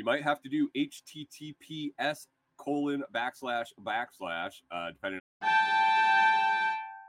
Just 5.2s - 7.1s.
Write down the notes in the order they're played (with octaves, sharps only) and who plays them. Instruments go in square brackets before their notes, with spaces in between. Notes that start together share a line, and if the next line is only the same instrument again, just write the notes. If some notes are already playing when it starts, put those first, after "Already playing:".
[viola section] G5 A5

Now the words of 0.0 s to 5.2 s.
might have to do https colon backslash backslash uh, depending